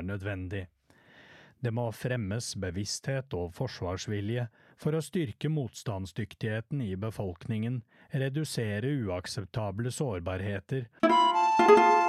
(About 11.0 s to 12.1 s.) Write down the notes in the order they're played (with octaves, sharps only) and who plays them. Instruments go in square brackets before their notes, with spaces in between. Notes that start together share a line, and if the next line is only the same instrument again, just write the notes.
[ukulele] E4
[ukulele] F4 [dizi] B5
[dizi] A5
[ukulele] F4
G#4
F4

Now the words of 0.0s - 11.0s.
nødvendig. Det må fremmes bevissthet og forsvarsvilje for å styrke motstandsdyktigheten i befolkningen, redusere uakseptable sårbarheter